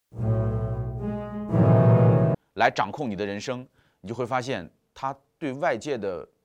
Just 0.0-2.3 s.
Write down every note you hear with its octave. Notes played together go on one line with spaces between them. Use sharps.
B1 A2
G#3
A#1 A2 C3 D#3 E3 F#3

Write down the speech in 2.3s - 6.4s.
来掌控你的人生，你就会发现它对外界的